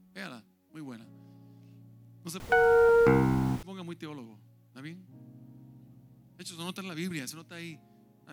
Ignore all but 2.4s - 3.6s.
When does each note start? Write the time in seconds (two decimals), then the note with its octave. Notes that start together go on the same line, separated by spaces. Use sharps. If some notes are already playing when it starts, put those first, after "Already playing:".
2.52 A#4 F#5
3.07 C2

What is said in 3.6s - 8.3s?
ponga muy teólogo, ¿está bien? De hecho, eso no está en la Biblia, eso no está ahí. Está